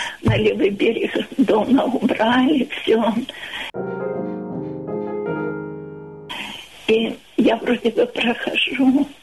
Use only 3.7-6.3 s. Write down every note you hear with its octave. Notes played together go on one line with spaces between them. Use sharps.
C#2 C3 F#3 C4 A#4
A#4
G#4 C5
G#2 F#3 A#3
F2 C3 D#3
G#2 F3 G#3 G#4 C5
G#4
F2 D#3 G#3 A#4
G#4
A#4